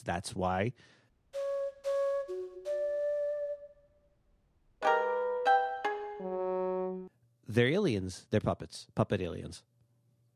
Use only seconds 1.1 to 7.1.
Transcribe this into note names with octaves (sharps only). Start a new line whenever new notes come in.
C#5
C#5
F#4
D5
G#3 G4 A#4 B4
E5 G5
G#4
F#3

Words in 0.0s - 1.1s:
That's why